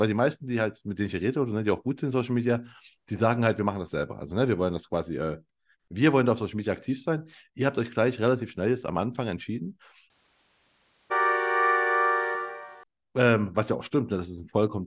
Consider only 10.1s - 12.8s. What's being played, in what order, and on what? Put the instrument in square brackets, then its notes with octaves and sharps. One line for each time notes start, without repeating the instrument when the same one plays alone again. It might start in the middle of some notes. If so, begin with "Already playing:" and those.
[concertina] F#4 G4 A#4 D5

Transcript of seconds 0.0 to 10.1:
weil die meisten, die halt, mit denen ich rede oder ne, die auch gut sind in Social Media, die sagen halt, wir machen das selber. Also, ne, wir wollen das quasi, äh, wir wollen auf Social Media aktiv sein. Ihr habt euch gleich relativ schnell jetzt am Anfang entschieden,